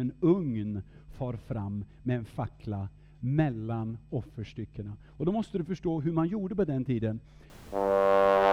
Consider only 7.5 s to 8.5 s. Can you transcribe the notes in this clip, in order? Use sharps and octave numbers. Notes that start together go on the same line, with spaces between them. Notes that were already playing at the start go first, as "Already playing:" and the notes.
G2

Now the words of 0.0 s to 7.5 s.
en ugn far fram med en fackla mellan offerstyckena. Och då måste du förstå hur man gjorde på den tiden.